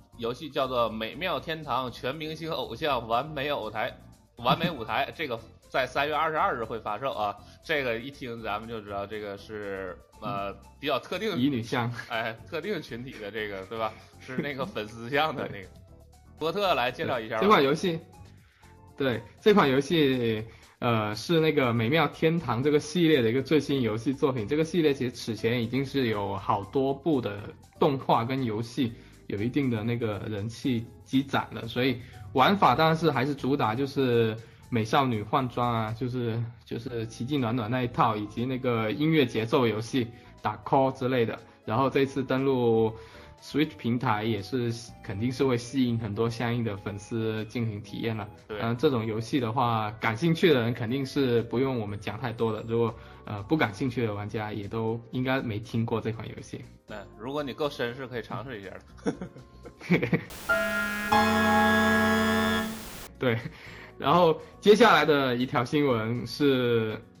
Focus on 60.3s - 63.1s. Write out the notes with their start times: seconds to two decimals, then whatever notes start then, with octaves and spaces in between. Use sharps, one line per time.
60.49 G#3 E5 F6
61.12 F#2 A3 G#5 C6 G#6 A6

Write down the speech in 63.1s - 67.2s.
对，然后接下来的一条新闻是